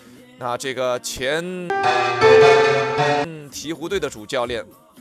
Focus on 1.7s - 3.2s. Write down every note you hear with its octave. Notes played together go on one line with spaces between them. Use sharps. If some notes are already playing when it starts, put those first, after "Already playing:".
Already playing: G4
A#2
B2 A4
C3
C#3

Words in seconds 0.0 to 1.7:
那这个前